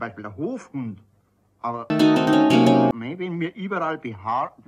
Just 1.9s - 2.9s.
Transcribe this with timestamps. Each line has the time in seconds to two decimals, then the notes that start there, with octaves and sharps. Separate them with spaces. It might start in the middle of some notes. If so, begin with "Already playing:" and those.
Already playing: D#3 A3 A4
1.99 D#4 F#4
2.16 C4 D#4
2.27 D#4
2.33 C#4
2.50 C3 F#3 A#3 C#4
2.66 C#4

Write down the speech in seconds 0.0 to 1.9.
Beispiel der Hofhund. Aber